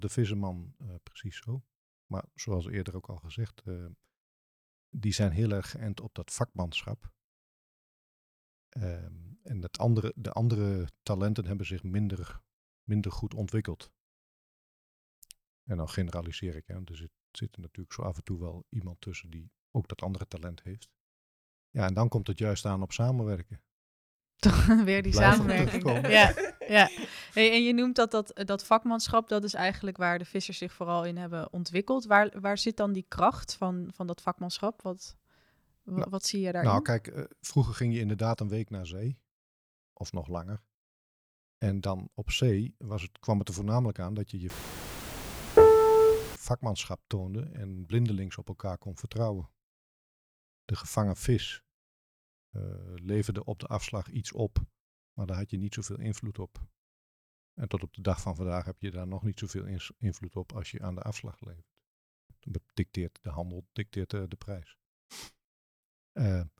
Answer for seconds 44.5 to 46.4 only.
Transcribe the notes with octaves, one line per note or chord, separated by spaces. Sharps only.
A4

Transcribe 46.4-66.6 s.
vakmanschap toonde en blindelings op elkaar kon vertrouwen. De gevangen vis uh, leverde op de afslag iets op, maar daar had je niet zoveel invloed op. En tot op de dag van vandaag heb je daar nog niet zoveel invloed op als je aan de afslag levert. Dan dicteert de handel dicteert, uh, de prijs. Uh,